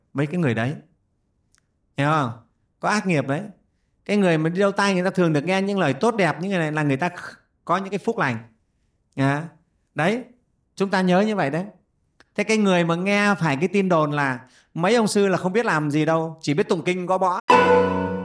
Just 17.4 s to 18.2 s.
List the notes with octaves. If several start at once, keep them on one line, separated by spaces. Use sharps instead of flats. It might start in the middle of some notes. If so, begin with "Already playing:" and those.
F#2 B4 A5 B5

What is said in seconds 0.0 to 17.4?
với cái người đấy. Hiểu không? Có ác nghiệp đấy. Cái người mà đi đâu tai người ta thường được nghe những lời tốt đẹp những người này là người ta có những cái phúc lành à, đấy chúng ta nhớ như vậy đấy. Thế cái người mà nghe phải cái tin đồn là mấy ông sư là không biết làm gì đâu chỉ biết tụng kinh gõ bõ